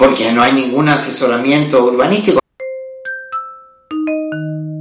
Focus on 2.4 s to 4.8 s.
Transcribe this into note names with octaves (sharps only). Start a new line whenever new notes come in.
C5
G6
E6
D#4
D#5
D#3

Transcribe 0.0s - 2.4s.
Porque no hay ningún asesoramiento urbanístico,